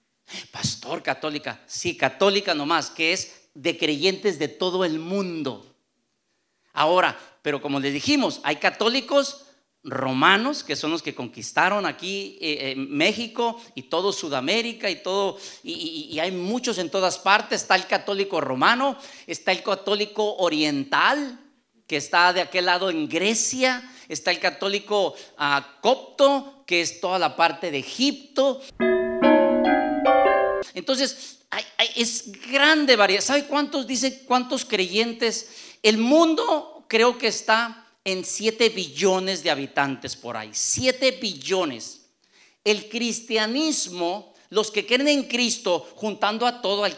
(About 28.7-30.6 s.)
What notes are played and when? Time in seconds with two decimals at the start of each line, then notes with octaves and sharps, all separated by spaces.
28.80 A#3 F#4 E5
29.22 B3 D#4 F4 C#5 D#5 A5
29.65 C#4 D4 D#5 F#5
30.05 C5 C#5 E5 G5 C#6 D6
30.25 G4 D5 G#6